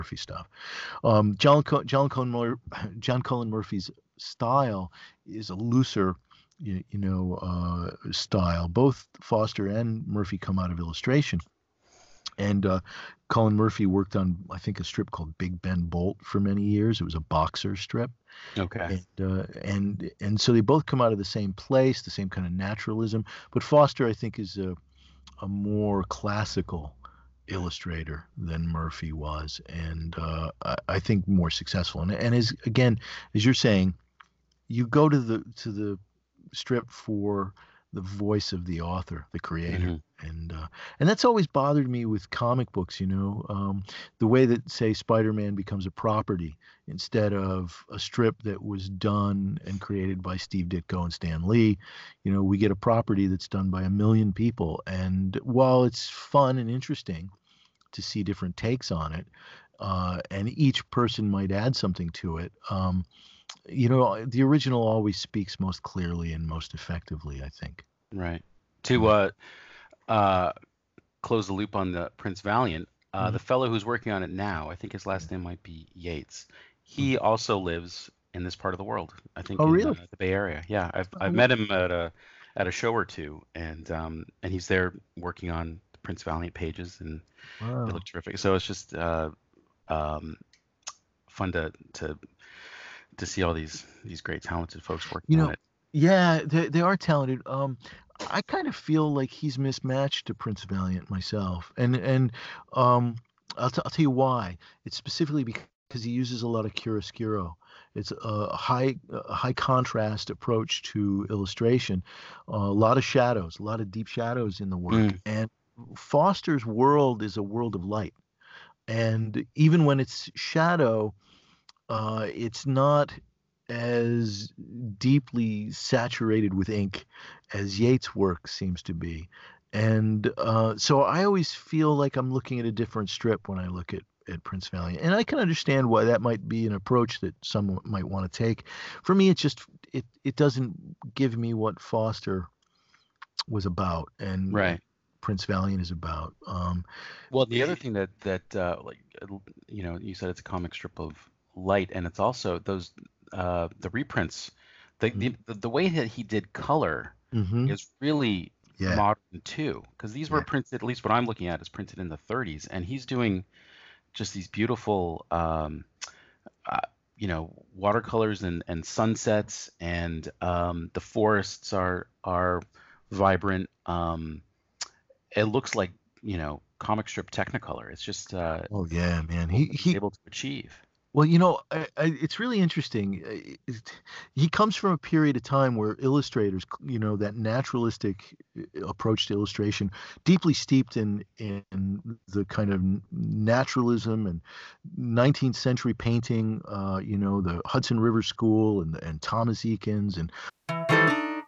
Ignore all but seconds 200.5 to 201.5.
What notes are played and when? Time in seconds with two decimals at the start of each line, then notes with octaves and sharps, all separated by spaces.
200.69 E3
200.89 D#3 E3 G3 D#4 A4 C5
201.07 D4 D#4